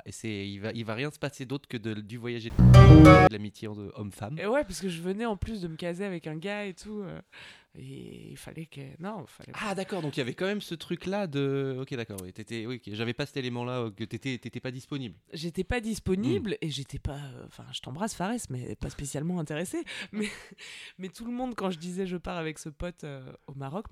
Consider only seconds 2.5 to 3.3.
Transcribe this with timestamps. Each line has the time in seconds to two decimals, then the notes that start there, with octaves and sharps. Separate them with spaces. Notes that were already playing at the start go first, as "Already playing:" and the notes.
2.59 B1
2.74 F1 G3 G4
2.90 D#3
3.05 F#3 F#4